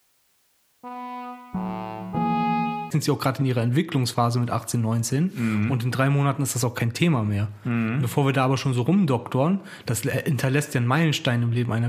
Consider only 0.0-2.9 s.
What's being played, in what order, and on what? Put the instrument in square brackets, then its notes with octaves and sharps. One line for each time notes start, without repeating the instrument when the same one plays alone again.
[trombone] B3
[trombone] A2 [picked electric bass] F#3
[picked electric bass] E3 F3 A#3 [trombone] G#4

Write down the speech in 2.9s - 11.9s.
sind sie auch gerade in ihrer Entwicklungsphase mit 18, 19 und in drei Monaten ist das auch kein Thema mehr. Bevor wir da aber schon so rumdoktoren, das hinterlässt ja einen Meilenstein im Leben einer